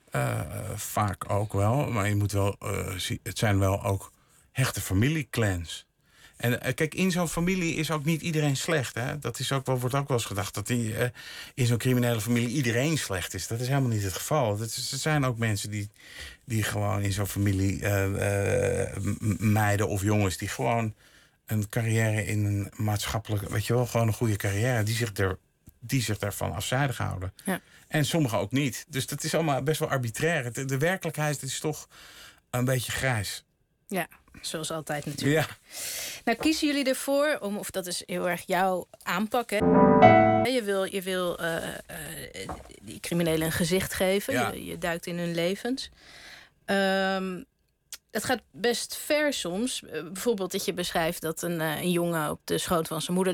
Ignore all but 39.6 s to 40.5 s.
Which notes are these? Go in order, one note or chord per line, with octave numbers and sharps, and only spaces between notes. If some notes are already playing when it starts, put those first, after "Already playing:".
Already playing: F2 D3 G3 B3
D3 G3 B3
A2 E5 F#5